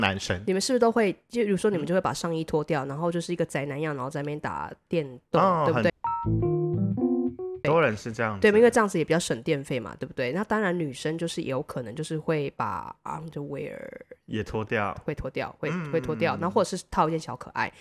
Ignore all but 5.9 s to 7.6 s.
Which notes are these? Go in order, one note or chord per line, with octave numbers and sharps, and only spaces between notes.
A#5 E6
G#1 A2 E3
D#3 F4
A2 E3 F#3 G3
B3 C4 F4
F#4